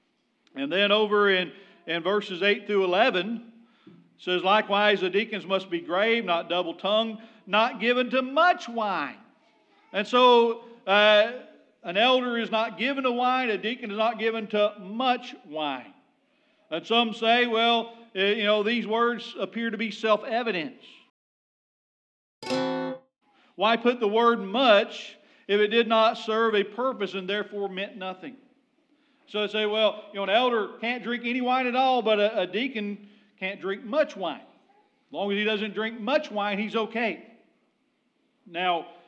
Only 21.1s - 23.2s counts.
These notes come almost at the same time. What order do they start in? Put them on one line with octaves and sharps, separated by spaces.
A4 F#4 C4 E3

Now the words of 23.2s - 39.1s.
Why put the word much if it did not serve a purpose and therefore meant nothing? So they say, well, you know, an elder can't drink any wine at all, but a, a deacon can't drink much wine. As long as he doesn't drink much wine, he's okay. Now,